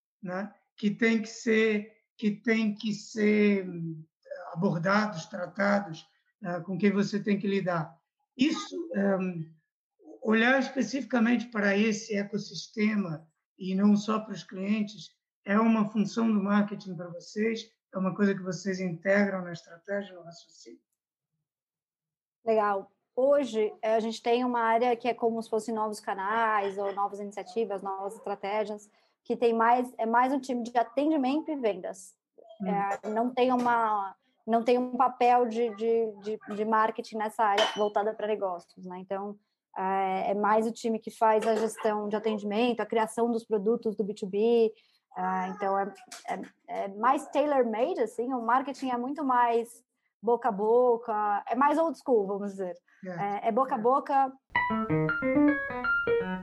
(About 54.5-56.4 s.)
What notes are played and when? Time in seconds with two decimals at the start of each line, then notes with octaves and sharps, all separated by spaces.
54.56 B5
54.70 A3
54.90 D#3
55.09 F6
55.22 C4
55.35 D4
55.48 C#5
55.70 B3
55.84 F6
56.07 A#4
56.20 F#3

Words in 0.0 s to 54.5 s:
né, que tem que ser que tem que ser abordados, tratados, uh, com quem você tem que lidar. Isso, um, olhar especificamente para esse ecossistema e não só para os clientes, é uma função do marketing para vocês? É uma coisa que vocês integram na estratégia, no raciocínio? Legal. Hoje, eh, a gente tem uma área que é como se fossem novos canais, ou novas iniciativas, novas estratégias, que tem mais, é mais um time de atendimento e vendas. Hum. É, não tem uma não tem um papel de, de, de, de marketing nessa área voltada para negócios, né? Então, é, é, mais o time que faz a gestão de atendimento, a criação dos produtos do B2B, é, então é, é, é mais tailor-made, assim, o marketing é muito mais boca a boca, é mais old school, vamos dizer. É, é boca a boca,